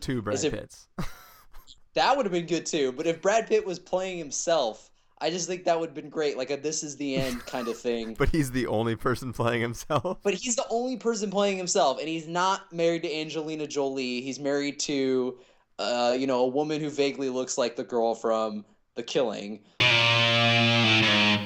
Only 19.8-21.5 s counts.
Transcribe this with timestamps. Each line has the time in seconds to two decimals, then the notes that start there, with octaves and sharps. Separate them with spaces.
19.81 B2
19.90 A#2
20.84 A2
21.02 A2
21.07 G#2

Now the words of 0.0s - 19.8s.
Two Brad if- Pitts. That would have been good too. But if Brad Pitt was playing himself, I just think that would have been great, like a "This is the end" kind of thing. but he's the only person playing himself. But he's the only person playing himself, and he's not married to Angelina Jolie. He's married to, uh, you know, a woman who vaguely looks like the girl from The Killing.